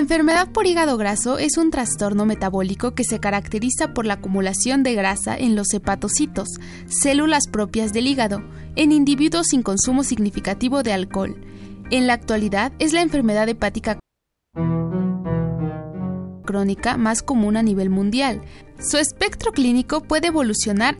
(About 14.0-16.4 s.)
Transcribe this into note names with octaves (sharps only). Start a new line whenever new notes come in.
E2 B2 E3
F#3
C#2 B2 E3
D#3
F#2 C#3 F#3